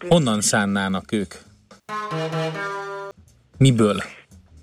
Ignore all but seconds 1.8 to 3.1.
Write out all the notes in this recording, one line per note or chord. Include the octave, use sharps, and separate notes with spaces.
G#3
D#3
D#3
G3